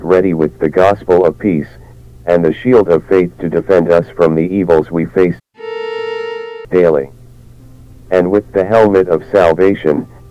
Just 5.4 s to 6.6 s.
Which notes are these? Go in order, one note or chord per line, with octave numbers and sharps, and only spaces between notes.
A4 A#4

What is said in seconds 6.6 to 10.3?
daily. And with the helmet of salvation,